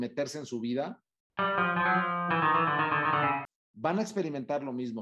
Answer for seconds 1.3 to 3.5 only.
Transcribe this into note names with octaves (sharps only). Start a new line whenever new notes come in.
G3
F3
F3
F#3
F3
E3
D#3
E3
D3
D#3
D3
D#3
D3
C#3